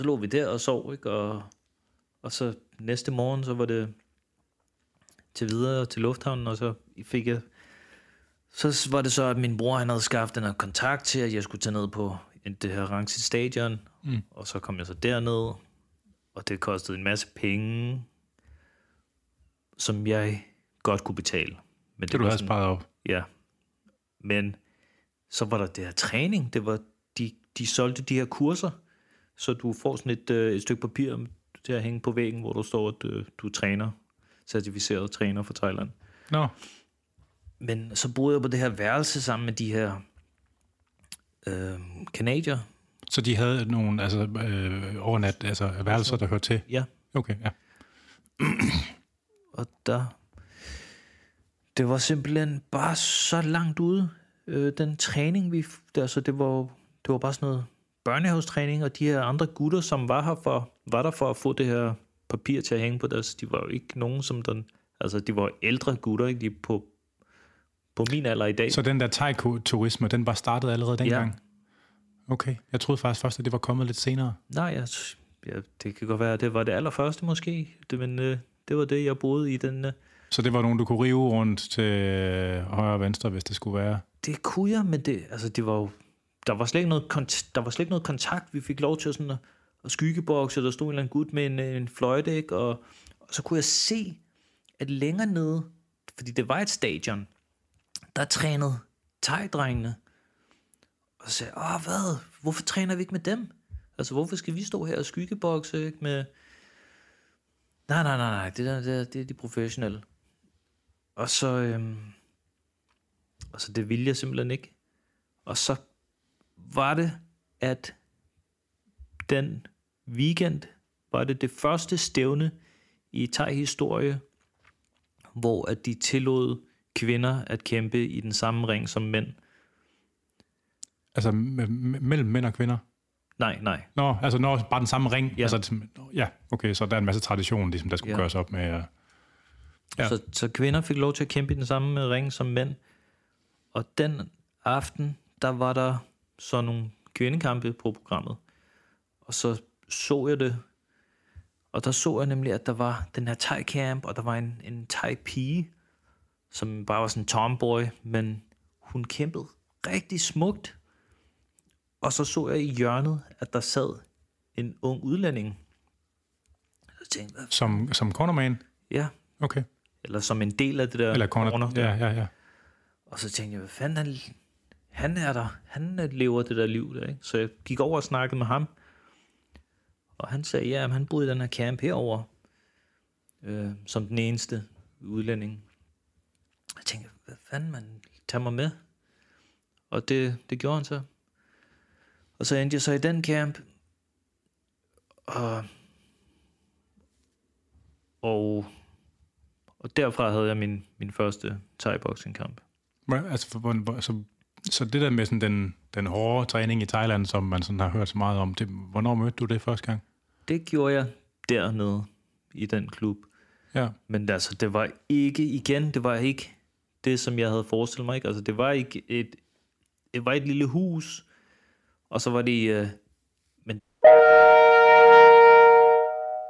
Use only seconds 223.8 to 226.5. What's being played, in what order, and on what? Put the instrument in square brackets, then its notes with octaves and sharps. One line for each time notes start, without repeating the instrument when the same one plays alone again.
[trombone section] A#4 [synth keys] D#5 F#5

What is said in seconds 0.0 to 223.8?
lå vi der og sov, ikke, og, og så næste morgen, så var det til videre til lufthavnen, og så fik jeg så var det så, at min bror han havde skaffet her kontakt til, at jeg skulle tage ned på det her Rangsit Stadion. Mm. Og så kom jeg så derned, og det kostede en masse penge, som jeg godt kunne betale. Men Det du var havde sparet op. Ja. Men så var der det her træning. Det var, de, de solgte de her kurser, så du får sådan et, øh, et stykke papir til at hænge på væggen, hvor der står, at øh, du er træner, certificeret træner for Thailand. Nå, Men så boede jeg på det her værelse sammen med de her øh, kanadier. så de havde nogle altså, øh, overnat, altså værelser, der hørte til? Ja, Okay, ja. og der... Det var simpelthen bare så langt ude, øh, den træning, vi... Altså, det var, det var bare sådan noget børnehavestræning, og de her andre gutter, som var her for, var der for at få det her papir til at hænge på deres, de var jo ikke nogen, som den... Altså, de var ældre gutter, ikke? De på, på min alder i dag. Så den der thai-turisme, den var startet allerede dengang? Ja. Okay, jeg troede faktisk først, at det var kommet lidt senere. Nej, jeg, ja, det kan godt være, at det var det allerførste måske, det, men øh, det var det, jeg boede i den... Øh, Så det var nogen, du kunne rive rundt til højre og venstre, hvis det skulle være? det kunne jeg, men det, altså, det var jo... Der var, slet ikke noget kont- der var slet ikke noget kontakt. Vi fik lov til at, sådan at, at skyggebokse. Der stod en eller anden gut med en, øh, en fløjte, ikke? Og, og så kunne jeg se, at længere nede, fordi det var et stadion, der trænede tegdrengene. Og så sagde jeg, åh, hvad? Hvorfor træner vi ikke med dem? Altså, hvorfor skal vi stå her og skyggebokse, ikke? Med... Nej, nej, nej, nej, det, der, det, er- det er de professionelle. Og så, øhm, og så det ville jeg simpelthen ikke. Og så var det, at den weekend var det det første stævne i Thai-historie, hvor at de tillod kvinder at kæmpe i den samme ring som mænd. Altså me- me- mellem mænd og kvinder? Nej, nej. Nå, altså når bare den samme ring? Ja. Altså, ja, okay, så der er en masse tradition, ligesom, der skulle Ja. gøres op med. Ja. Ja. Så, så kvinder fik lov til at kæmpe i den samme ring som mænd. Og den aften, der var der så nogle kvindekampe på programmet. Og så så jeg det. Og der så jeg nemlig, at der var den her thai-camp, og der var en, en thai-pige, som bare var sådan en tomboy, men hun kæmpede rigtig smukt. Og så så jeg i hjørnet, at der sad en ung udlænding. Så tænkte jeg, Som, som cornerman? ja, Okay. eller som en del af det der Eller corner. corner. Ja, ja, ja. Og så tænkte jeg, hvad fanden, han, han er der, han øh, lever det der liv der, ikke? Så jeg gik over og snakkede med ham, og han sagde, ja, han boede i den her camp herover øh, som den eneste udlænding. Jeg tænkte, hvad fanden, man, tager mig med. Og det, det gjorde han så. Og så endte jeg så i den camp, og, og, og derfra havde jeg min, min første thai-boxing kamp. Hvor- Altså, for, hvor, så, altså, så det der med sådan den, den hårde træning i Thailand, som man sådan har hørt så meget om, det, hvornår mødte du det første gang? Det gjorde jeg dernede i den klub. Ja. Men altså, det var ikke, igen, det var ikke det, som jeg havde forestillet mig. Ikke? Altså, det var ikke et, det var et lille hus, og så var det, øh, men